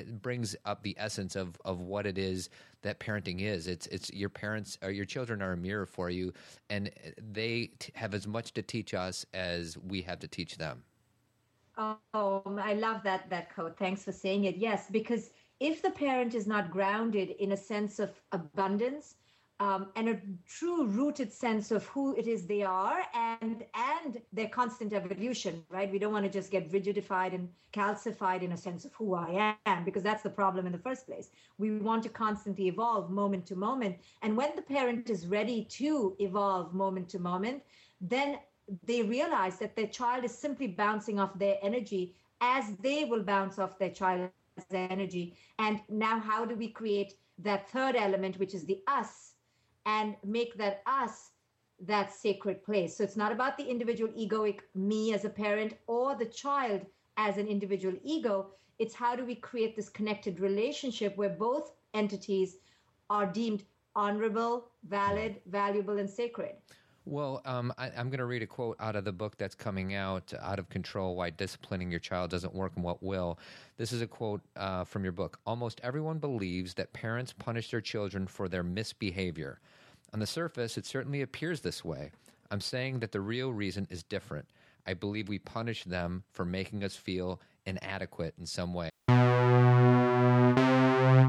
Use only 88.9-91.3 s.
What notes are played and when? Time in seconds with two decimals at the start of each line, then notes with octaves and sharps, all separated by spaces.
89.08 B2
90.57 C3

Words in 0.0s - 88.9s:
brings up the essence of, of what it is that parenting is. It's it's your parents or your children are a mirror for you, and they t- have as much to teach us as we have to teach them. Oh, I love that that quote. Thanks for saying it. Yes, because if the parent is not grounded in a sense of abundance um, and a true rooted sense of who it is they are and and their constant evolution, right? We don't want to just get rigidified and calcified in a sense of who I am because that's the problem in the first place. We want to constantly evolve moment to moment, and when the parent is ready to evolve moment to moment, then they realize that their child is simply bouncing off their energy as they will bounce off their child's energy. And now, how do we create that third element, which is the us, and make that us that sacred place? So it's not about the individual egoic me as a parent or the child as an individual ego. It's how do we create this connected relationship where both entities are deemed honorable, valid, valuable, and sacred. Well, um, I, am going to read a quote out of the book that's coming out, Out of Control Why Disciplining Your Child Doesn't Work and What Will. This is a quote uh, from your book. Almost everyone believes that parents punish their children for their misbehavior. On the surface, it certainly appears this way. I'm saying that the real reason is different. I believe we punish them for making us feel inadequate in some way.